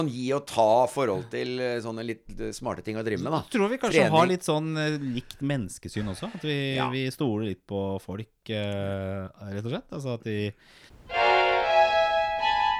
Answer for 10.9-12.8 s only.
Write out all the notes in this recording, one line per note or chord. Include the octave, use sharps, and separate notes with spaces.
F#4 A#4 C5 D5 F5 G#5
E5 G#5
G#5 A5 B5